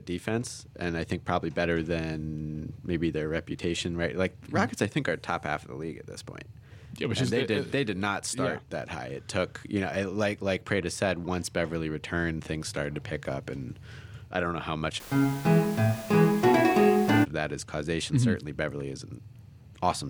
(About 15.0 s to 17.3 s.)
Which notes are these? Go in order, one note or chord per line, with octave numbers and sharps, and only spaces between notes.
C#3
E3 G#3
A2
E3 G#3
B2 F#4
E4
F#4
G#3
A2 D4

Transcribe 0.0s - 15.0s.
defense, and I think probably better than maybe their reputation. Right, like Rockets, I think are top half of the league at this point. Yeah, which is they uh, did. They did not start yeah. that high. It took you know, it, like like Prada said, once Beverley returned, things started to pick up, and I don't know how much